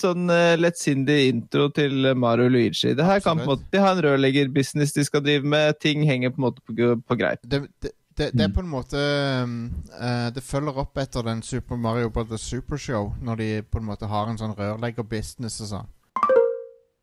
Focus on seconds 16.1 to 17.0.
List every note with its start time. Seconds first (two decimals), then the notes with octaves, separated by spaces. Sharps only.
16.16 C6
16.23 D6
16.29 C5
16.36 A#4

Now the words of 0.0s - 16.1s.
sånn uh, lettsindig intro til Mario Luigi. Det her kan på en måte, De har en rørleggerbusiness de skal drive med, ting henger på en måte på, på greip. det, det, det, det er på en måte eh, Det følger opp etter den Super Mario Brothers Supershow, når de på en måte har en sånn rørleggerbusiness og sånn.